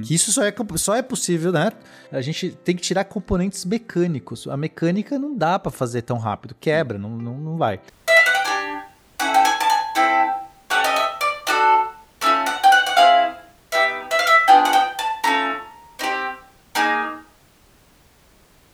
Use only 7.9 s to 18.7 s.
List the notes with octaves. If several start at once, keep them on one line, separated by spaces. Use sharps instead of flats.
E5
F5
F#5
G5
D4 G4 G#5
C#4 E4 A4 F#5
G5
G#5
A5
G#5
C4 E4 A4 G5
A3 C#4 G4 F#5
D#5
E5
D5
D4 F#4 A4 D#5
A3 C#4 F4 E5
F#5
G5
F#5
F#5
C4 E4 G#4 F5
B3 D#4 G4 E5
E5
F5
E5
B3 D4 F4 G#4 G5
F#5
G5
A5
A3 C#4 F4 A#5
C4 D#4 G4
A#3 D#4 G#4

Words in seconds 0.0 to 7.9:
Que isso só é, só é possível, né? A gente tem que tirar componentes mecânicos. A mecânica não dá pra fazer tão rápido, quebra, não, não, não vai.